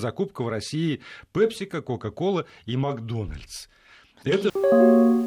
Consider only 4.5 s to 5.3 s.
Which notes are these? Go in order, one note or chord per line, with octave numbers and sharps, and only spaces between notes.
G4
C#5
A#3
F#4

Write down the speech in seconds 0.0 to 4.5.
закупку в России Пепсика, Кока-Кола и Макдональдс? Это